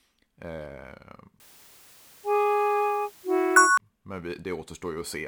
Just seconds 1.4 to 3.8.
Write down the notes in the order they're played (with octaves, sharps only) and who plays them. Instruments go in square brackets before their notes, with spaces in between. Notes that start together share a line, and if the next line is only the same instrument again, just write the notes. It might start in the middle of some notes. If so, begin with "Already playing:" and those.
[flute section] G#4 G#5 D6
E4 F#4
[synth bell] C#6 F#6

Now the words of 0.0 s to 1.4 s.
Eh,